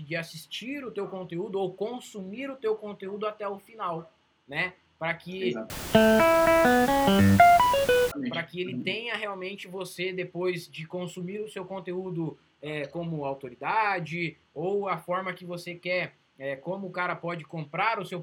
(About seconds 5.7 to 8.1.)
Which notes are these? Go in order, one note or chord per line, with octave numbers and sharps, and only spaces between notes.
A3
E4
E4
B3
C#4
G3
G2
F5
B5
C#5
B4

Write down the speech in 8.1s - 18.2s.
para que ele tenha realmente você, depois de consumir o seu conteúdo é, como autoridade, ou a forma que você quer é, como o cara pode comprar o seu